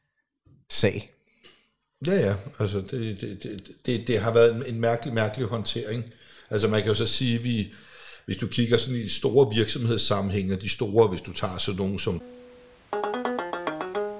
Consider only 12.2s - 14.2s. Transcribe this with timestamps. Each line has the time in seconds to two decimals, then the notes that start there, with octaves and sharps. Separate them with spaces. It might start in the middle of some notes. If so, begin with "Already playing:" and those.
Already playing: B3
12.93 G#3
13.03 G#3
13.14 B3
13.25 B3
13.39 F3
13.53 F3
13.67 D#3
13.81 F#3
13.95 G#3